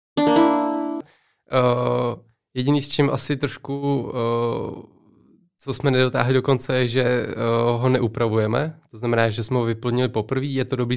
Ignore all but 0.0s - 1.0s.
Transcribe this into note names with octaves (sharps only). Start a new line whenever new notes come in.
D4
A#3
E4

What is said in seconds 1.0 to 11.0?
Uh, jediný s čím asi trošku, uh, co jsme nedotáhli do konce, je, že uh, ho neupravujeme. To znamená, že jsme ho vyplnili poprvé, je to dobrý